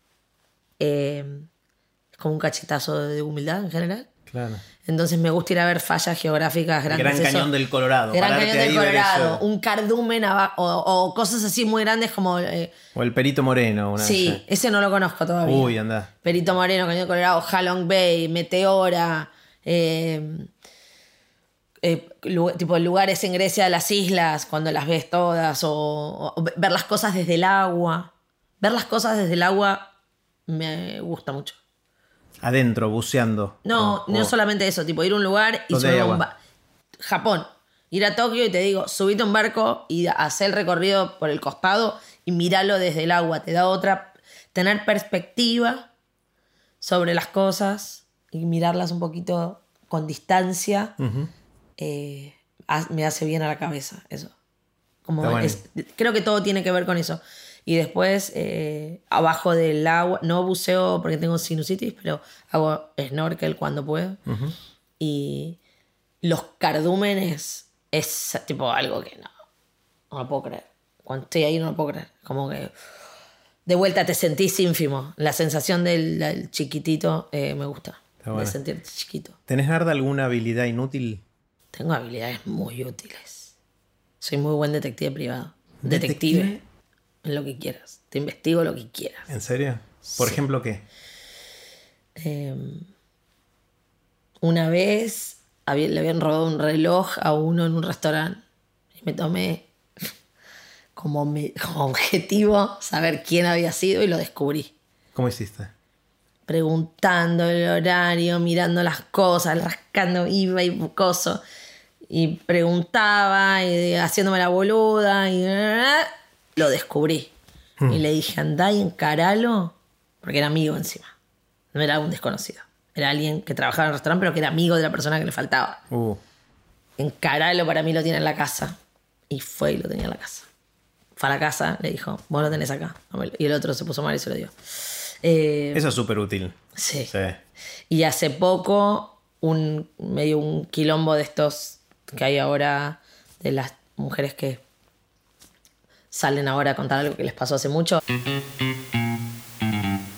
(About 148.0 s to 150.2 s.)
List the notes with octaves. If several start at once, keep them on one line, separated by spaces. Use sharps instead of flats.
B2
C#3
C3
A#2
A2
G#2
G2